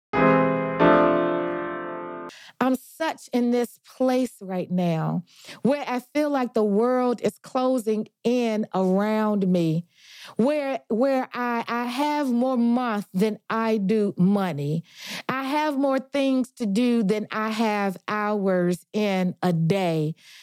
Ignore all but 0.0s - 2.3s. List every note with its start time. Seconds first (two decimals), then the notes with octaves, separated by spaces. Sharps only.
0.13 C3 E3 G#3 C4 G#4
0.80 C3 F3 A3 D4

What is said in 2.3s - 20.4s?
I'm such in this place right now where I feel like the world is closing in around me, where where I, I have more month than I do money. I have more things to do than I have hours in a day.